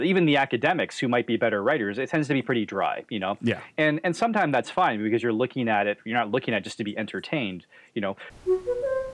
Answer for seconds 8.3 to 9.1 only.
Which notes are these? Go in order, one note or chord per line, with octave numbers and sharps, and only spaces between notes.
F#4
B4
C#5
C5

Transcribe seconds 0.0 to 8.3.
Even the academics, who might be better writers, it tends to be pretty dry, you know. Yeah. And and sometimes that's fine because you're looking at it. You're not looking at just to be entertained, you know.